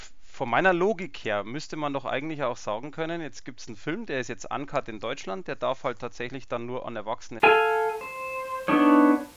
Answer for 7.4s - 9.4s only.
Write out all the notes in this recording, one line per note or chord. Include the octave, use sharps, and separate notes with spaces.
A4 F5 G#5
C5
B3 D4 D#4 C#5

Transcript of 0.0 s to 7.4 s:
von meiner Logik her müsste man doch eigentlich auch sagen können, jetzt gibt es einen Film, der ist jetzt uncut in Deutschland, der darf halt tatsächlich dann nur an Erwachsene